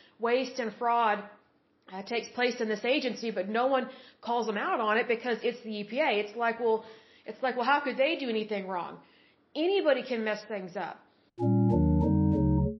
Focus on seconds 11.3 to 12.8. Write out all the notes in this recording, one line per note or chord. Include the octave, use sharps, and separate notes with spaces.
A#2 G3 C#4
D#2 D#3 F#3 D4
F2 D3 G3 D#4
D2 C#3 F#3